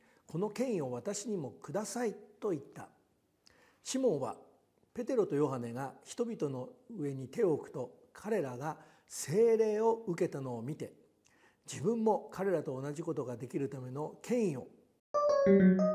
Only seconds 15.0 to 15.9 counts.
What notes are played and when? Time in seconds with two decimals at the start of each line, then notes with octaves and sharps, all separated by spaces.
15.14 D5
15.29 C#5
15.46 G3
15.60 F#3
15.79 D#5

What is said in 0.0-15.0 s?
この権威を私にもくださいと言った。シモンはペテロとヨハネが人々の上に手を置くと彼らが聖霊を受けたのを見て自分も彼らと同じことができるための権威を